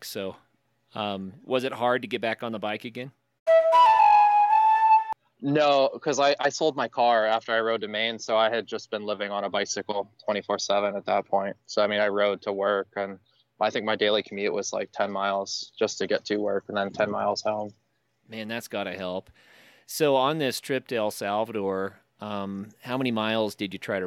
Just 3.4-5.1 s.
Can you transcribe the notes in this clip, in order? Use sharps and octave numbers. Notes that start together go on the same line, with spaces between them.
E5
B5
A5
G#5
A5